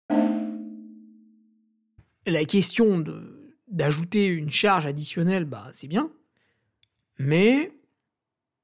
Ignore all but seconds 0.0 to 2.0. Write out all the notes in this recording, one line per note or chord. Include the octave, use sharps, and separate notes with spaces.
A3 B3 D4 D#4 C5 D#5